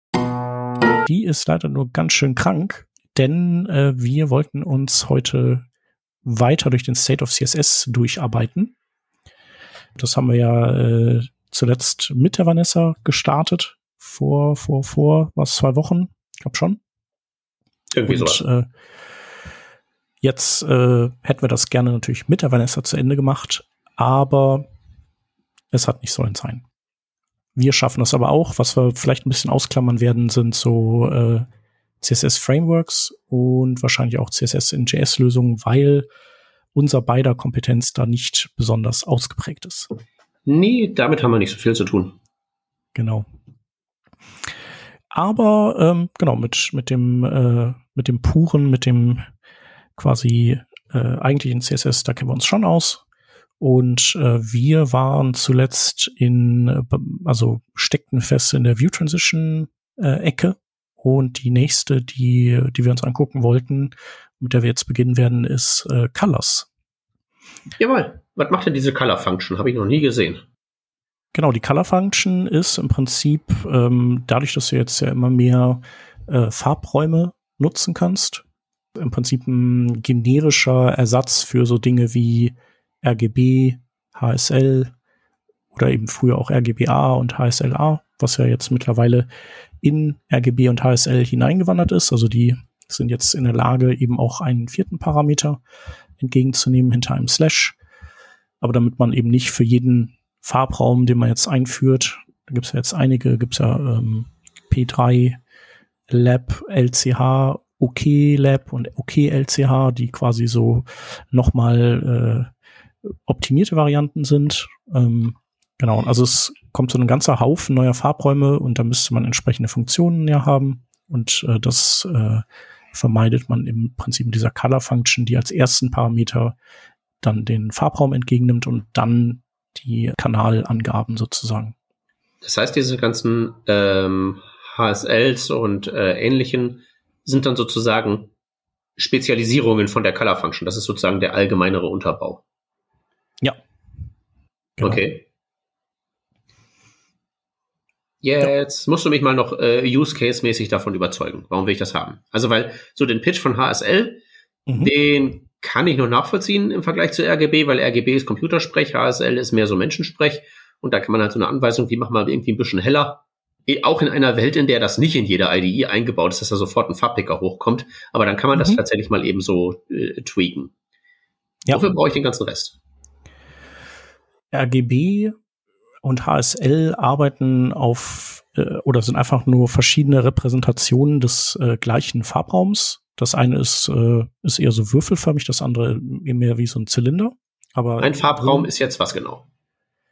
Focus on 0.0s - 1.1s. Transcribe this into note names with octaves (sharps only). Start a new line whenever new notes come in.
B2 A#5 C6
A#2 A4 A#4